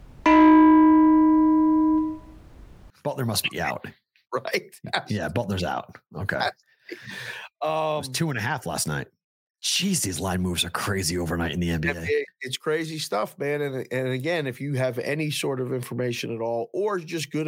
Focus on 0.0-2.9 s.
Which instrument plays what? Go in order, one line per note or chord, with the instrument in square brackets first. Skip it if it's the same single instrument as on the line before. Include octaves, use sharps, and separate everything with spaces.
[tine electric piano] D#4 B5